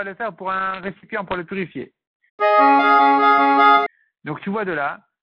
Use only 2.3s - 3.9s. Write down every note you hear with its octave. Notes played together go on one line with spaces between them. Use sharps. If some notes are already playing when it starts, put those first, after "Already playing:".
G#4 D#5
C#4
G#4 F5
C#4
G#4 F5
C#4
G#4 F5